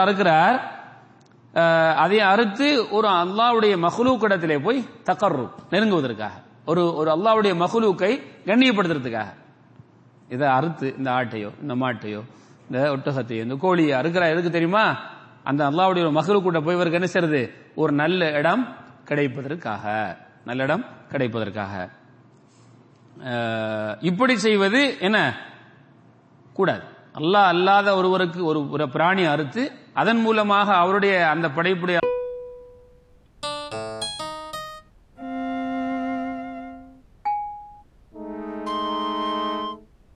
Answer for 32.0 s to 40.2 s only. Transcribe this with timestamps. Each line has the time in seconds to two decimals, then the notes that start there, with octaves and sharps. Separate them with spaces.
32.03 B4
33.43 D4
33.72 A2
34.02 G#5
34.20 D#4
34.53 D#5
35.20 C4 F5
37.25 G#5
38.14 G#3 A3 D#4
38.66 C6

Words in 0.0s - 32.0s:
அறுக்கிறார். அதை அறுத்து ஒரு அல்லாவுடைய மஹ்லூக்கிடத்திலே போய் தக்கர்ரு நெருங்குவதற்காக. ஒரு ஒரு அல்லாவுடைய மஹ்லூக்கை கண்ணியப்படுத்துறதுக்காக. இதை அறுத்து இந்த ஆட்டையோ இந்த மாட்டையோ இந்த ஒட்டகத்தையோ இந்த கோழியை அறுக்கிறா எதுக்கு தெரியுமா? அந்த அல்லாவுடைய ஒரு கூட போய் இவருக்கு என்ன செய்யறது? ஒரு நல்ல இடம் கிடைப்பதற்காக நல்ல இடம் கிடைப்பதற்காக. இப்படி செய்வது என்ன? கூடாது. அல்லாஹ் அல்லாத ஒருவருக்கு ஒரு ஒரு பிராணி அறுத்து அதன் மூலமாக அவருடைய அந்த படைப்புடைய